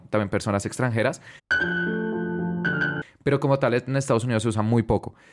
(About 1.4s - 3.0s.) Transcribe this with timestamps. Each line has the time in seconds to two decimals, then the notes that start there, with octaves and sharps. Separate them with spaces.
1.51 F#6
1.60 F3 G6
1.86 A3
2.12 F3
2.39 F3
2.65 D3 F#6
2.73 F6
2.81 F#6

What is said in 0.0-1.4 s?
también personas extranjeras,